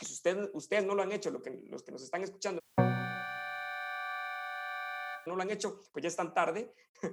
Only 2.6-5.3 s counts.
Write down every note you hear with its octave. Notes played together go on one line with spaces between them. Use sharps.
B2 F#3 D5 F#5 G5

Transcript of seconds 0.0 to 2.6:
que si ustedes, ustedes no lo han hecho, lo que, los que nos están escuchando